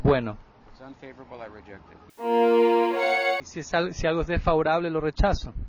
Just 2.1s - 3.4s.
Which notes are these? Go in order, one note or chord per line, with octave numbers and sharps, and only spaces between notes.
A#3 F4
C#5 F5 F#5 C#7